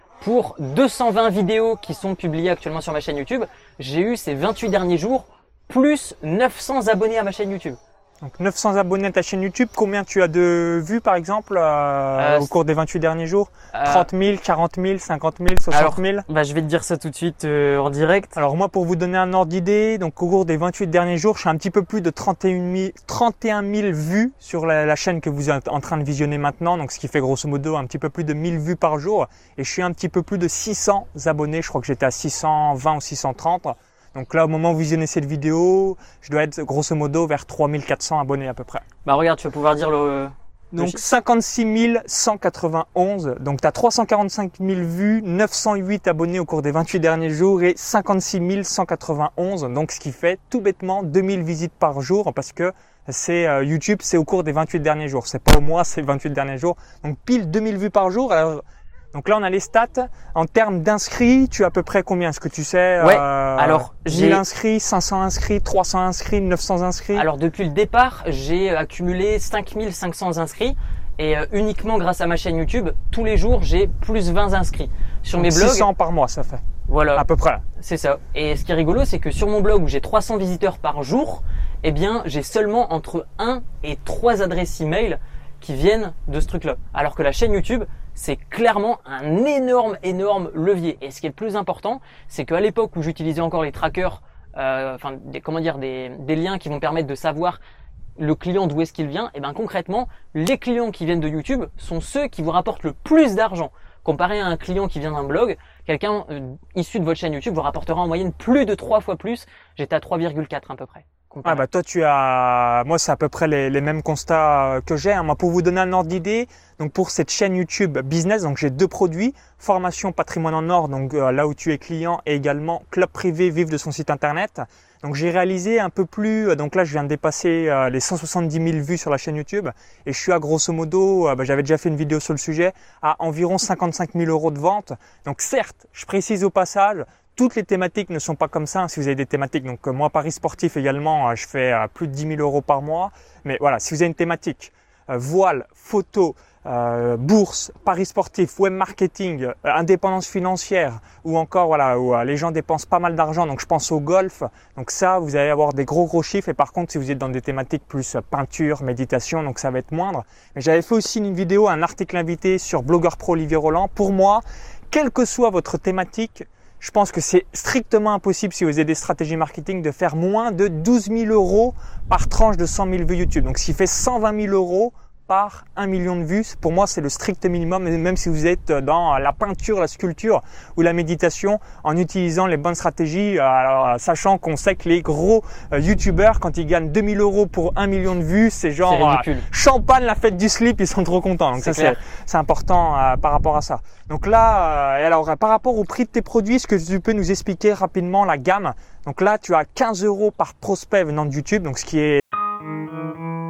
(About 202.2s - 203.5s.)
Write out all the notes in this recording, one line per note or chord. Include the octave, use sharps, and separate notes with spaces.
G#3 D#6
D#3
E3
E3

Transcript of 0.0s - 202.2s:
pour 220 vidéos qui sont publiées actuellement sur ma chaîne YouTube, j'ai eu ces 28 derniers jours plus 900 abonnés à ma chaîne YouTube. Donc 900 abonnés à ta chaîne YouTube, combien tu as de vues par exemple euh, Euh, au cours des 28 derniers jours Euh, 30 000, 40 000, 50 000, 60 alors, 000 Bah, je vais te dire ça tout de suite euh, en direct. Alors moi, pour vous donner un ordre d'idée, donc au cours des 28 derniers jours, je suis un petit peu plus de 31 000, 31 000 vues sur la, la chaîne que vous êtes en train de visionner maintenant, donc ce qui fait grosso modo un petit peu plus de 1000 vues par jour. Et je suis un petit peu plus de 600 abonnés, je crois que j'étais à 620 ou 630. Donc là, au moment où vous visionnez cette vidéo, je dois être grosso modo vers 3400 abonnés à peu près. Bah regarde, tu vas pouvoir dire le. Donc chiffre. 56 191. Donc tu as 345 000 vues, 908 abonnés au cours des 28 derniers jours et 56 191. Donc ce qui fait tout bêtement 2000 visites par jour parce que c'est euh, YouTube, c'est au cours des 28 derniers jours. C'est pas au mois, c'est 28 derniers jours. Donc pile 2000 vues par jour. Alors, donc là on a les stats. En termes d'inscrits, tu as à peu près combien? Est-ce que tu sais Ouais, euh, alors, 1000 j'ai- inscrits, 500 inscrits, 300 inscrits, 900 inscrits? Alors depuis le départ, j'ai accumulé 5500 inscrits et euh, uniquement grâce à ma chaîne YouTube, tous les jours j'ai plus 20 inscrits sur Donc, mes blogs. 600 par mois, ça fait Voilà. à peu près. C'est ça. Et ce qui est rigolo, c'est que sur mon blog où j'ai 300 visiteurs par jour, eh bien, j'ai seulement entre 1 et 3 adresses email qui viennent de ce truc-là. Alors que la chaîne YouTube, c'est clairement un énorme, énorme levier. Et ce qui est le plus important, c'est qu'à l'époque où j'utilisais encore les trackers, euh, enfin, des, comment dire, des, liens qui vont permettre de savoir le client d'où est-ce qu'il vient, et bien concrètement, les clients qui viennent de YouTube sont ceux qui vous rapportent le plus d'argent. Comparé à un client qui vient d'un blog, quelqu'un euh, issu de votre chaîne YouTube vous rapportera en moyenne plus de trois fois plus. J'étais à 3,4 à peu près. Ah bah toi tu as, moi c'est à peu près les, les mêmes constats euh, que j'ai. hein. Moi pour vous donner un ordre d'idée, donc pour cette chaîne YouTube business, donc j'ai deux produits formation patrimoine en or, donc euh, là où tu es client, et également club privé vive de son site internet. Donc j'ai réalisé un peu plus, euh, donc là je viens de dépasser les 170 000 vues sur la chaîne YouTube et je suis à grosso modo, bah, j'avais déjà fait une vidéo sur le sujet, à environ 55 000 euros de vente. Donc certes, je précise au passage, toutes les thématiques ne sont pas comme ça. Si vous avez des thématiques, donc moi Paris sportif également, je fais plus de 10 000 euros par mois. Mais voilà, si vous avez une thématique, voile, photo, euh, bourse, paris sportif, web marketing, euh, indépendance financière, ou encore voilà où euh, les gens dépensent pas mal d'argent. Donc je pense au golf. Donc ça, vous allez avoir des gros gros chiffres. Et par contre, si vous êtes dans des thématiques plus peinture, méditation, donc ça va être moindre. Mais j'avais fait aussi une vidéo, un article invité sur Blogueur Pro Olivier Roland. Pour moi, quelle que soit votre thématique, je pense que c'est strictement impossible si vous avez des stratégies marketing de faire moins de 12 000 euros par tranche de 100 000 vues YouTube. Donc, qui fait 120 000 euros par un million de vues. Pour moi, c'est le strict minimum, même si vous êtes dans la peinture, la sculpture ou la méditation, en utilisant les bonnes stratégies, euh, alors, sachant qu'on sait que les gros euh, youtubeurs, quand ils gagnent 2000 euros pour un million de vues, c'est genre euh, champagne, la fête du slip, ils sont trop contents. Donc ça, c'est important par rapport à ça. Donc là, alors par rapport au prix de tes produits, est-ce que tu peux nous expliquer rapidement la gamme donc là, tu as 15 euros par prospect venant de YouTube, donc ce qui est